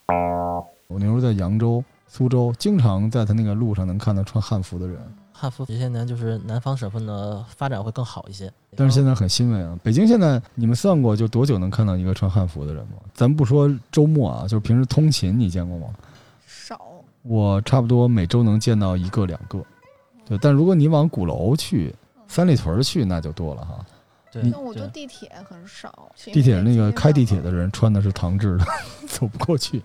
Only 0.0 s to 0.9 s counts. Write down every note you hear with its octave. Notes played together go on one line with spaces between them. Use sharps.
F2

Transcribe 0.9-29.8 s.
我那时候在扬州、苏州，经常在他那个路上能看到穿汉服的人。汉服这些年就是南方省份的发展会更好一些。但是现在很欣慰啊！北京现在你们算过就多久能看到一个穿汉服的人吗？咱不说周末啊，就是平时通勤，你见过吗？少。我差不多每周能见到一个两个，对。但如果你往鼓楼去、三里屯去，那就多了哈。对，那我坐地铁很少。地铁那个开地铁的人穿的是唐制的，走不过去。